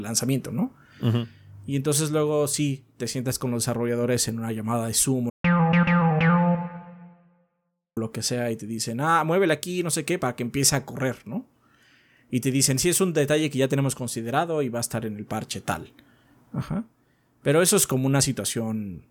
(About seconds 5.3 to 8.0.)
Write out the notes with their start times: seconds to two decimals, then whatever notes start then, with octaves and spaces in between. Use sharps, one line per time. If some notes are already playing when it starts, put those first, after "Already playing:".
5.44 F3
5.59 E3
5.73 F3
5.87 F3
6.01 E3
6.11 D#3
6.20 E3
6.29 F3